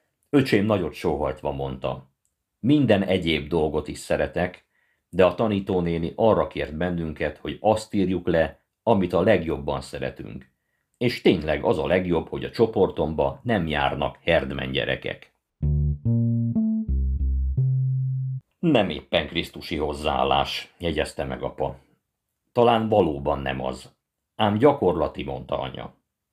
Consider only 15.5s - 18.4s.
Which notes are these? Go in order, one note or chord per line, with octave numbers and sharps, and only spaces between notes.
D2
A#2
A3
C2
C2
C3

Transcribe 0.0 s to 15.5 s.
Öcsém nagyot sóhajtva mondta. Minden egyéb dolgot is szeretek, de a tanítónéni arra kért bennünket, hogy azt írjuk le, amit a legjobban szeretünk. És tényleg az a legjobb, hogy a csoportomba nem járnak herdmen gyerekek.